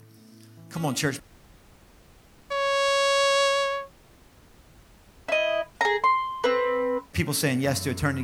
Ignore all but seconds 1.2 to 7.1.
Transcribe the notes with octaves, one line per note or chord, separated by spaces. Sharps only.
C#5
E4 D#5
G#4 A#5
C6
C4 B4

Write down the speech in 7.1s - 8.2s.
People saying yes to eternity.